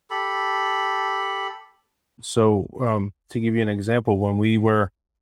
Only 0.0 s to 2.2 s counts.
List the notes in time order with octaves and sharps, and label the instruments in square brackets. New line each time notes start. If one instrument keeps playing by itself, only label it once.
[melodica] G4 A4 B5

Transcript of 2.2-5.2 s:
So, um, to give you an example, when we were,